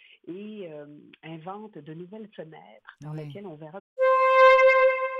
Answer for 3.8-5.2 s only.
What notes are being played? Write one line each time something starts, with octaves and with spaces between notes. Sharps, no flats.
C5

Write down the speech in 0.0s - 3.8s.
et euh, invente de nouvelles fenêtres dans lesquelles on verra